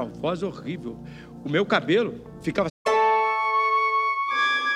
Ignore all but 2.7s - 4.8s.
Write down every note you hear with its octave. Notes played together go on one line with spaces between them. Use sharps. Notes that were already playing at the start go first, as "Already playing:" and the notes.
A4 E5 A5 C#6
D6 G#6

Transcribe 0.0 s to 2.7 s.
uma voz horrível. O meu cabelo ficava